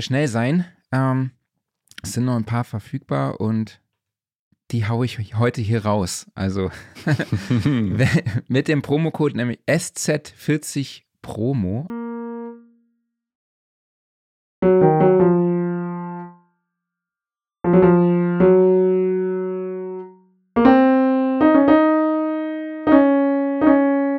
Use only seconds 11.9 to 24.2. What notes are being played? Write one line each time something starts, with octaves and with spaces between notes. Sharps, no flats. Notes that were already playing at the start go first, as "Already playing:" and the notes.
Already playing: A#3
F#3
D#3
F#3
F3
F3
F#3
F3
F#3
A#3
C4
D#4
C#4
D#4
D#4
C#4
D#4
C#4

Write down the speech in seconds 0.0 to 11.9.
schnell sein. Ähm, es sind noch ein paar verfügbar und die haue ich heute hier raus. Also mit dem Promocode nämlich SZ40 Promo,